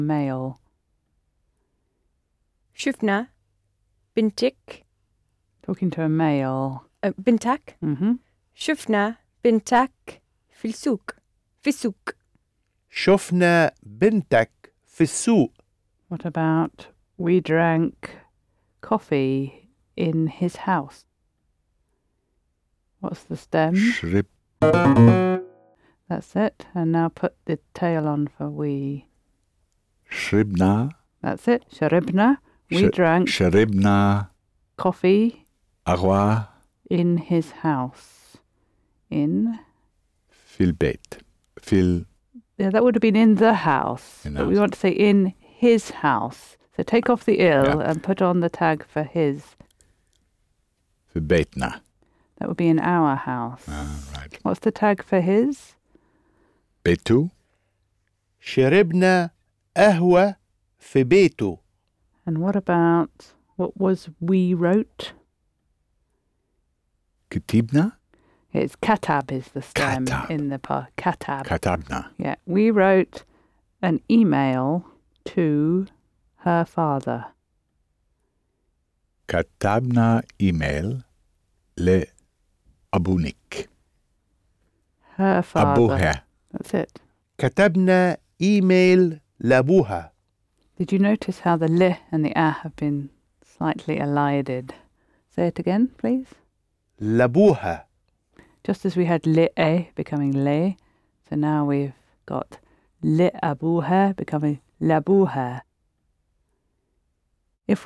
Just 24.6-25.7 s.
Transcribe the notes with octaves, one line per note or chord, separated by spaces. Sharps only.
D#3
F3
C#3
A#2
F#3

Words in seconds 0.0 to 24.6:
male. شفنا بنتك Talking to a male. أه، بنتك hmm شفنا بنتك في السوق في السوق شفنا بنتك في السوق. What about we drank coffee In his house? What's the stem? Shrib.